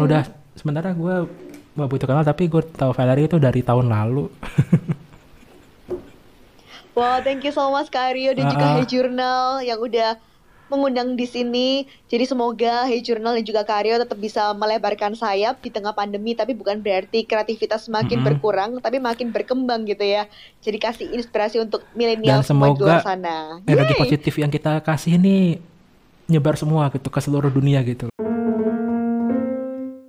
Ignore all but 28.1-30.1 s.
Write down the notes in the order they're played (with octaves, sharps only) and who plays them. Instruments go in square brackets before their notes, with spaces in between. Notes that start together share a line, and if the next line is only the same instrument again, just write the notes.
[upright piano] A3
A#3
A3
A3
A#3
A#3
A#3
C4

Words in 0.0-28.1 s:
udah. Sementara gue gak butuh kenal tapi gue tahu Valeri itu dari tahun lalu. Wow, thank you so much Kak Aryo dan juga Ah, ah. Hey Journal yang udah mengundang di sini. Jadi semoga Hey Journal dan juga Kak Aryo tetap bisa melebarkan sayap di tengah pandemi, tapi bukan berarti kreativitas semakin Mm-mm. berkurang, tapi makin berkembang gitu ya. Jadi kasih inspirasi untuk milenial Dan semua di luar semoga sana. Energi Yeay. positif yang kita kasih ini nyebar semua gitu ke seluruh dunia gitu